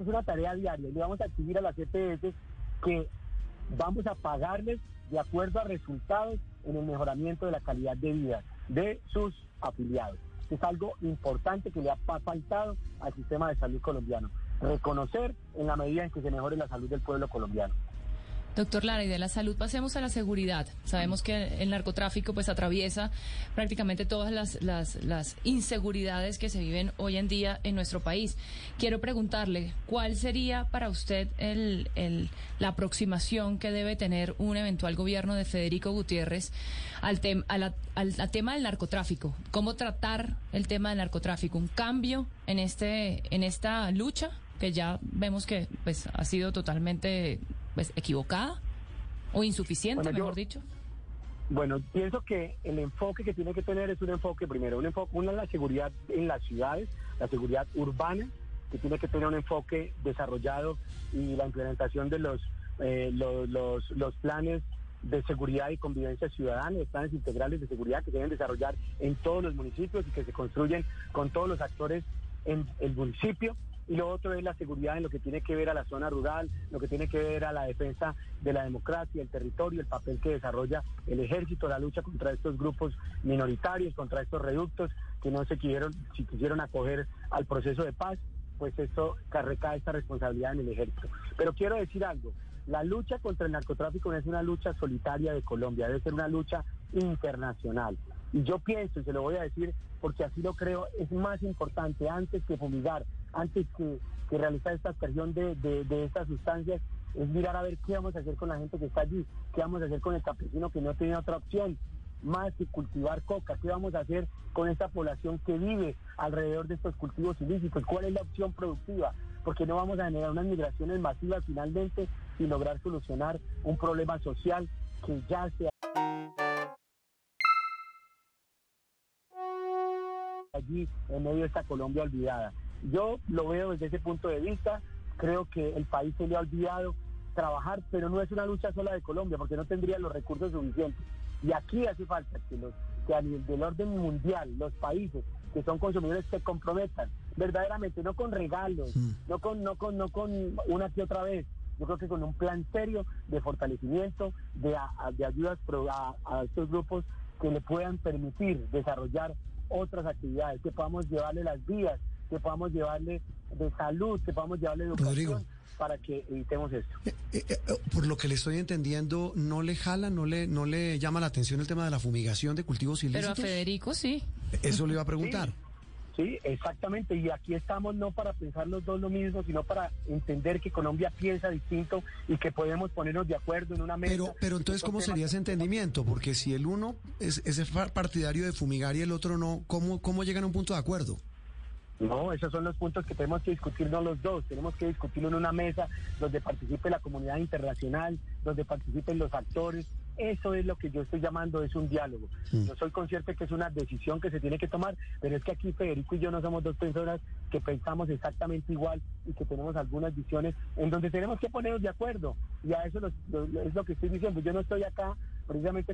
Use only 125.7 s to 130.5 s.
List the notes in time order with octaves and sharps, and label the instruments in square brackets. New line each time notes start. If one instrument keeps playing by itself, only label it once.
[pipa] E4 D#5
[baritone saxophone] D#3 [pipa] F#4 F#5 A#5
[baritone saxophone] D3 [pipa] F#3 [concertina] D5
[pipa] C4 C#4
[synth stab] E6 C7
[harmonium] F#4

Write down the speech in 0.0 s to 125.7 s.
es una tarea diaria y le vamos a exigir a las EPS que vamos a pagarles de acuerdo a resultados en el mejoramiento de la calidad de vida de sus afiliados. Es algo importante que le ha faltado al sistema de salud colombiano. Reconocer en la medida en que se mejore la salud del pueblo colombiano. Doctor Lara, y de la salud pasemos a la seguridad. Sabemos que el narcotráfico pues atraviesa prácticamente todas las, las, las, inseguridades que se viven hoy en día en nuestro país. Quiero preguntarle, ¿cuál sería para usted el, el, la aproximación que debe tener un eventual gobierno de Federico Gutiérrez al, al, al tema del narcotráfico? ¿Cómo tratar el tema del narcotráfico? ¿Un cambio en, este, en esta lucha? que ya vemos que pues ha sido totalmente pues, equivocada o insuficiente, mejor dicho? Bueno, pienso que el enfoque que tiene que tener es un enfoque, primero, un enfoque, una es la seguridad en las ciudades, la seguridad urbana, que tiene que tener un enfoque desarrollado y la implementación de los, eh, los, los, los, planes de seguridad y convivencia ciudadana, los planes integrales de seguridad que se deben desarrollar en todos los municipios y que se construyen con todos los actores en el municipio y lo otro es la seguridad en lo que tiene que ver a la zona rural, lo que tiene que ver a la defensa de la democracia, el territorio, el papel que desarrolla el ejército, la lucha contra estos grupos minoritarios, contra estos reductos que no se quisieron, si quisieron acoger al proceso de paz, pues esto recae esta responsabilidad en el ejército. Pero quiero decir algo, la lucha contra el narcotráfico no es una lucha solitaria de Colombia, debe ser una lucha internacional. Y yo pienso, y se lo voy a decir porque así lo creo, es más importante antes que fumigar, antes que, realizar esta aspersión de, estas sustancias, es mirar a ver qué vamos a hacer con la gente que está allí, qué vamos a hacer con el campesino que no tiene otra opción más que cultivar coca, qué vamos a hacer con esta población que vive alrededor de estos cultivos ilícitos, cuál es la opción productiva, porque no vamos a generar unas migraciones masivas finalmente y lograr solucionar un problema social que yace